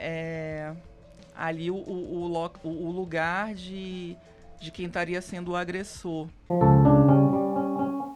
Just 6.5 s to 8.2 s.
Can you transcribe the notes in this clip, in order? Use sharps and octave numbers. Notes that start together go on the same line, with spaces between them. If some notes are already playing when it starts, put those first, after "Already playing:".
Already playing: F3
C#2 A4
C#3 D4
G3 C#4
G3
C#4
C#4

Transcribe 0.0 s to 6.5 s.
É, ali o, o, o, o, lugar de, de quem estaria sendo o agressor,